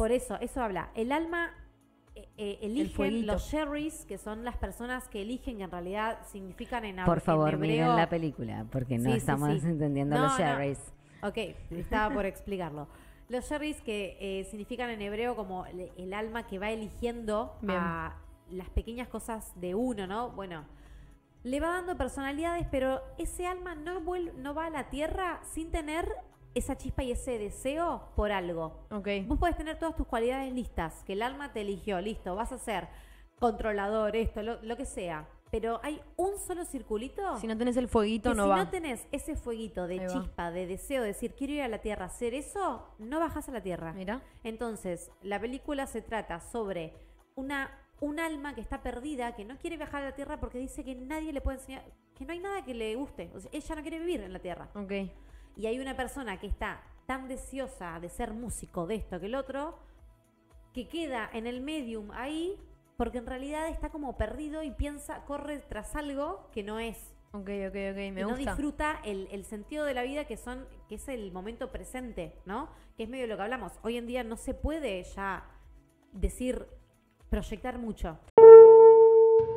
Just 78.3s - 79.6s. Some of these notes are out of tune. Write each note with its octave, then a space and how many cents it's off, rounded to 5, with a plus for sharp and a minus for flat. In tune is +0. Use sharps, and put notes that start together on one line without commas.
A4 +40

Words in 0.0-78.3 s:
Por eso, eso habla. El alma eh, eh, eligen fueguito. los sherries, que son las personas que eligen, que en realidad significan en Por en favor, hebreo- miren la película, porque no Sí, estamos sí. entendiendo No, los no. sherries. Ok, estaba por explicarlo. Los sherries que eh, significan en hebreo como el, el alma que va eligiendo a las pequeñas cosas de uno, ¿no? Bueno, le va dando personalidades, pero ese alma no, vuel- no va a la tierra sin tener esa chispa y ese deseo por algo. Ok. Vos podés tener todas tus cualidades listas, que el alma te eligió, listo, vas a ser controlador, esto, lo, lo que sea. Pero hay un solo circulito. Si no tenés el fueguito, que no si va. no tenés ese fueguito de Ahí va. chispa, de deseo, de decir quiero ir a la tierra, hacer eso, no bajas a la tierra. Mira. Entonces, la película se trata sobre una un alma que está perdida, que no quiere viajar a la tierra porque dice que nadie le puede enseñar, que no hay nada que le guste. O sea, ella no quiere vivir en la tierra. Ok. Y hay una persona que está tan deseosa de ser músico de esto que el otro, que queda en el medium ahí, porque en realidad está como perdido y piensa, corre tras algo que no es. Ok, ok, ok. Me y no gusta. disfruta el, el sentido de la vida que son, que es el momento presente, ¿no? Que es medio lo que hablamos. Hoy en día no se puede ya decir, proyectar mucho.